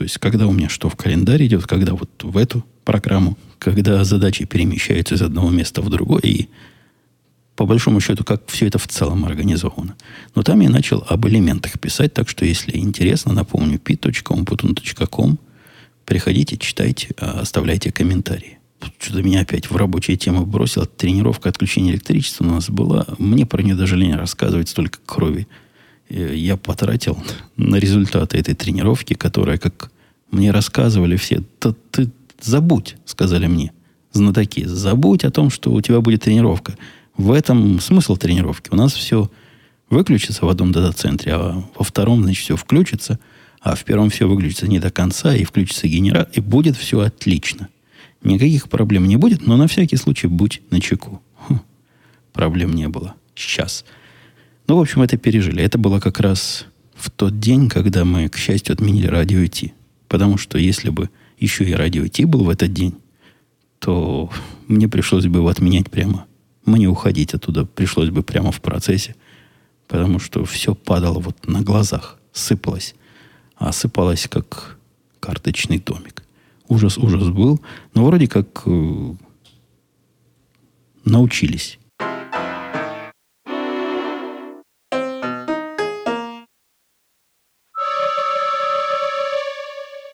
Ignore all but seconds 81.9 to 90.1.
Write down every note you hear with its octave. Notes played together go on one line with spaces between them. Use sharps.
C3 F3 G#3 E4 C6
C2 F2 D#4 B4 E5 A5
A2 D#3 A3 D#4
C4 D4 E4 F#4 A#4
C4
B2
D#4
G#4
A#3
C#5 D5 D#6 E6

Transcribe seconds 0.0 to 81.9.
есть, когда у меня что в календарь идет, когда вот в эту программу, когда задачи перемещаются из одного места в другое, и по большому счету, как все это в целом организовано. Но там я начал об элементах писать, так что, если интересно, напомню, p.com.com, приходите, читайте, а, оставляйте комментарии. Что-то меня опять в рабочие темы бросило. Тренировка отключения электричества у нас была. Мне про нее даже лень рассказывать, столько крови я потратил на результаты этой тренировки, которая, как мне рассказывали все, ты забудь, сказали мне, знатоки, забудь о том, что у тебя будет тренировка. В этом смысл тренировки. У нас все выключится в одном дата-центре, а во втором, значит, все включится, а в первом все выключится не до конца, и включится генератор, и будет все отлично. Никаких проблем не будет, но на всякий случай будь начеку. Хм, проблем не было. Сейчас. Ну, в общем, это пережили. Это было как раз в тот день, когда мы, к счастью, отменили радио Ти. Потому что если бы еще и радио Ти был в этот день, то мне пришлось бы его отменять прямо. Мне уходить оттуда пришлось бы прямо в процессе. Потому что все падало вот на глазах, сыпалось. А сыпалось как карточный домик. Ужас, ужас был. Но вроде как э, научились.